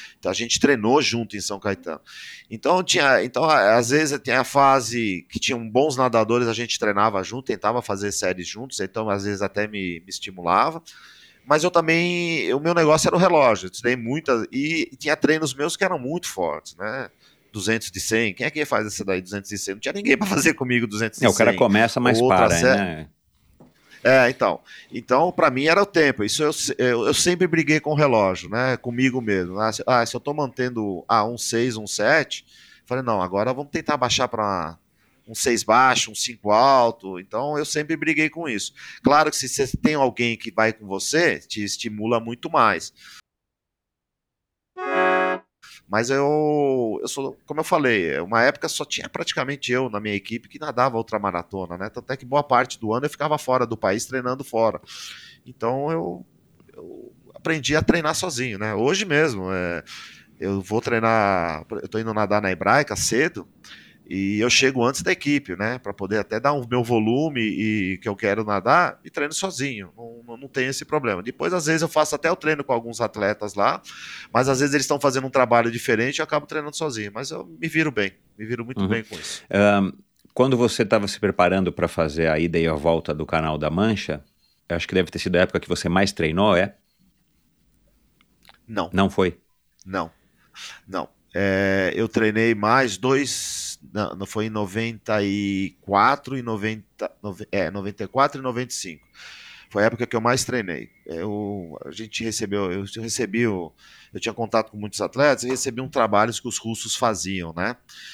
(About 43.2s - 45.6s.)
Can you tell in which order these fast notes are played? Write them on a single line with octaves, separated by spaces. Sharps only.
F#4 G#4 C#4 E4 F#3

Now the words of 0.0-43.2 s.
Então a gente treinou junto em São Caetano. Então tinha. Então, às vezes tinha a fase que tinham bons nadadores, a gente treinava junto, tentava fazer séries juntos, então às vezes até me, me estimulava. Mas eu também. O meu negócio era o relógio. Eu treinei muitas. E tinha treinos meus que eram muito fortes, né? 200 de 100. Quem é que faz essa daí, 200 de 100? Não tinha ninguém para fazer comigo 200 de É, 100. o cara começa, mas Outra para, sé- né? É, então. Então, para mim era o tempo. Isso eu, eu, eu sempre briguei com o relógio, né? Comigo mesmo. Ah, se, ah, eu tô mantendo ah, um 6, um 7, falei, não, agora vamos tentar baixar para um 6 baixo, um 5 alto. Então eu sempre briguei com isso. Claro que se você tem alguém que vai com você, te estimula muito mais.